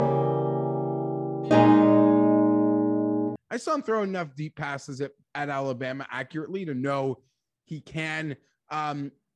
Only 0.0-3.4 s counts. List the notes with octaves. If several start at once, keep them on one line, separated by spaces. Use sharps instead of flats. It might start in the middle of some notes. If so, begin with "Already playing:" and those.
Already playing: C#3 E3 G3 A#3
A#2 G#3 D#4